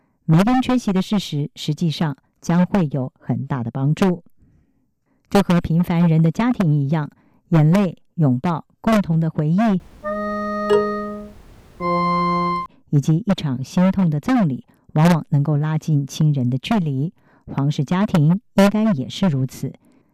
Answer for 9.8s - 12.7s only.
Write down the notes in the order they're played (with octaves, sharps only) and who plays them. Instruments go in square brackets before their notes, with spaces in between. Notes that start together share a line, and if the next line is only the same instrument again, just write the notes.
[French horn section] G#3 [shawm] D#5
[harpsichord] G#4 A#4
[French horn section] F3 [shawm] C6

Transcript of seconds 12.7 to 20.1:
以及一场心痛的葬礼，往往能够拉近亲人的距离。皇室家庭应该也是如此。